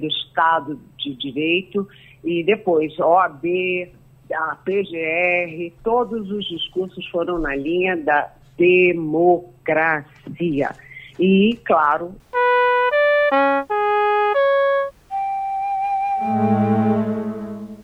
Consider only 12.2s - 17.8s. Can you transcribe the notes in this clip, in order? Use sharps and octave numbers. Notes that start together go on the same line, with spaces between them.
B4
D5
C#4
G#4
C#5
G5
A2 G#3 A3